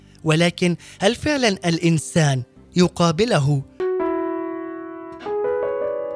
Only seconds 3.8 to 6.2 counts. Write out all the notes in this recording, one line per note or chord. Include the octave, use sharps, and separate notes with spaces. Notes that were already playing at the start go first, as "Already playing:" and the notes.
Already playing: F#4
E4
G#4
B4
C#5
D5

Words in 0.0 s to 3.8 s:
ولكن هل فعلا الإنسان يقابله